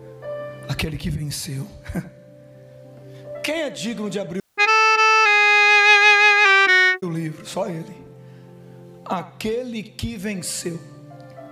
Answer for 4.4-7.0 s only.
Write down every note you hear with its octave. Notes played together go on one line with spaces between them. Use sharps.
G#4
A4
A4
G#4
G4
F#4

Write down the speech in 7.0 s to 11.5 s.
o livro? Só ele. Aquele que venceu.